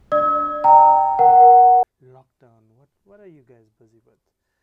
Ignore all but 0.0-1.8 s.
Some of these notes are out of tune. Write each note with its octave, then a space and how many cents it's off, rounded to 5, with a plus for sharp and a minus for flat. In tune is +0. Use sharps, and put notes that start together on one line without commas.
D4 +0 D5 +35 E6 -45
G5 -5 A#5 -15
A#4 +20 F#5 +0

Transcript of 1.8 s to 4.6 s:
locked down. What what are you guys busy with?